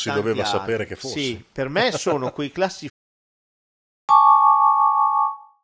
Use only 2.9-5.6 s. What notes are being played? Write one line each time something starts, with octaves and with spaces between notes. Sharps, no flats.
G#5 A5 C#6 D6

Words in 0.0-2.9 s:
si doveva altri. sapere che fosse. Sì, per me sono quei classici